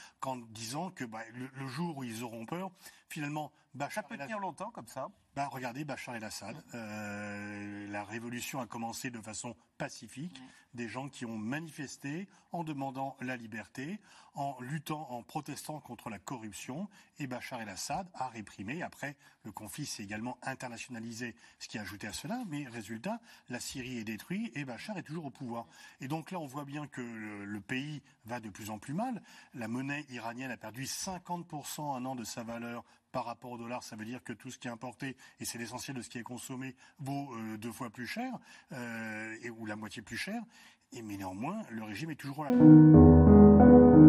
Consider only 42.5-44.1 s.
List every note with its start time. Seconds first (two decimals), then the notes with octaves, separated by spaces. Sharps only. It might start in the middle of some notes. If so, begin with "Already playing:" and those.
Already playing: B3
42.60 D#3
42.94 E2
43.27 G#3
43.60 B3
43.93 D#3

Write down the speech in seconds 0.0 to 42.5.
qu'en disant que bah, le jour où ils auront peur, finalement, Ça Bachar peut el-Assad- tenir longtemps comme ça. bah, regardez Bachar el-Assad. Euh, la révolution a commencé de façon pacifique. Des gens qui ont manifesté en demandant la liberté, en luttant, en protestant contre la corruption. Et Bachar el-Assad a réprimé. Après, le conflit s'est également internationalisé, ce qui a ajouté à cela. Mais résultat, la Syrie est détruite et Bachar est toujours au pouvoir. Et donc là, on voit bien que le, le pays va de plus en plus mal. La monnaie iranienne a perdu 50% en un an de sa valeur par rapport au dollar, ça veut dire que tout ce qui est importé, et c'est l'essentiel de ce qui est consommé, vaut euh, deux fois plus cher, euh, ou la moitié plus cher. Mais néanmoins, le régime est toujours là.